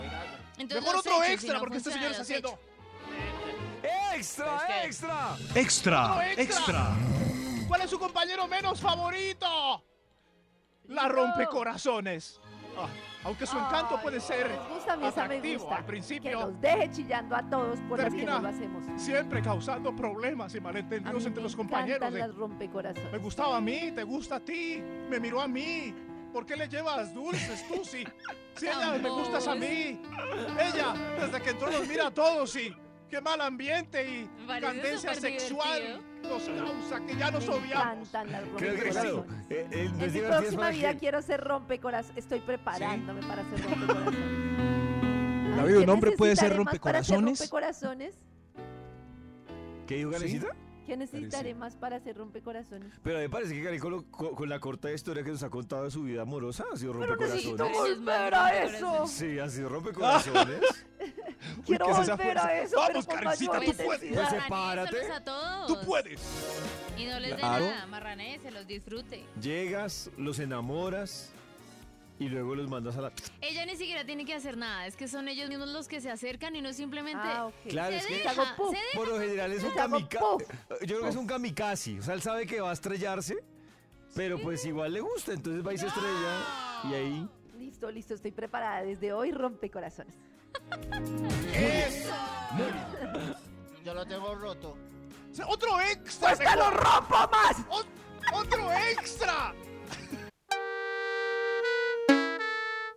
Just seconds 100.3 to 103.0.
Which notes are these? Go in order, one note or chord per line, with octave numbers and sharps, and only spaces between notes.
G4 A#4 G5
B4
C#4 E4
A4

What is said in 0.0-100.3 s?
Entonces, Mejor otro hechos, extra si no porque este señor está haciendo... ¡Extra, Es que- extra! Extra, extra. ¿Cuál es su compañero menos favorito? La rompecorazones. Ah, aunque su encanto Ay, puede ser gusta, atractivo gusta. al Que principio, nos deje chillando a todos por las que no lo hacemos. siempre causando problemas y malentendidos me entre los compañeros. las rompecorazones. me gustaba a mí, te gusta a ti, me miró a mí. ¿Por qué le llevas dulces tú sí? Si ella me gustas a mí. Ella, desde que entró nos mira a todos y qué mal ambiente y Parece candencia sexual nos causa que ya nos odiamos. rompecorazones. eh, eh, En mi próxima vida que- quiero ser rompecorazones. Estoy preparándome para ser rompecorazones. Ay, David, ¿un ¿qué hombre puede ser más para ser rompecorazones? rompecorazones? ¿Qué dijo? ¿Qué necesitaré más para ser rompecorazones? Pero me parece que Karen con, lo- con- con la corta historia que nos ha contado de su vida amorosa ha sido Pero necesito rompecorazones. volver a eso. Sí, ha sido rompecorazones. Quiero ¿qué es esa volver a fuerza? eso, Vamos, pero con Karencita, mayor tú puedes. intensidad. Pues sepárate. A todos. Tú puedes. Y no les dé Claro. nada, marranese, los disfrute. Llegas, los enamoras y luego los mandas a la... Ella ni siquiera tiene que hacer nada, es que son ellos mismos los que se acercan y no simplemente Ah. Claro, se es que deja, se deja. por lo general es un hago kamikaze. Yo creo que es un kamikaze. O sea, él sabe que va a estrellarse, pero pues igual le gusta, entonces va y se estrella y ahí... Listo, listo, estoy preparada. Desde hoy rompecorazones. Eso. Yo lo tengo roto. Otro extra. ¡Pues te lo rompo más! Ot- ¡Otro extra!